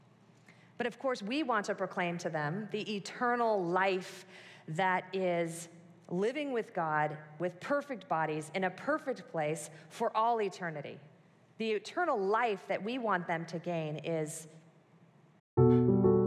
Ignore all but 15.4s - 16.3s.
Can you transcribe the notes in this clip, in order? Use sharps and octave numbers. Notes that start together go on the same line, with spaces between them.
B2 F#4 A4
G3
F#4 A4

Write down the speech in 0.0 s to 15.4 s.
But of course, we want to proclaim to them the eternal life that is living with God with perfect bodies in a perfect place for all eternity. The eternal life that we want them to gain is